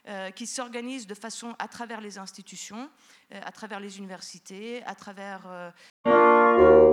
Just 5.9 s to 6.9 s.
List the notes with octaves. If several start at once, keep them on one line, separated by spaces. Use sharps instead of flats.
A#3 D4 F4 C#6
D#2 F#4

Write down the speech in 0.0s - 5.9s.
qui s'organise de façon à travers les institutions, à travers les universités à travers euh,